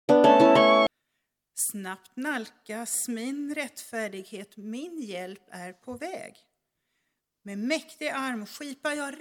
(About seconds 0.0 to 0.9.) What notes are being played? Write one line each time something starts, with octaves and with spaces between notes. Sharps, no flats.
B3 D4
A3 C#4 A5
C#4 E4
A3 C#4 C#6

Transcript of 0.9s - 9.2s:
Snabbt nalkas min rättfärdighet, min hjälp är på väg. Med mäktig arm skipar jag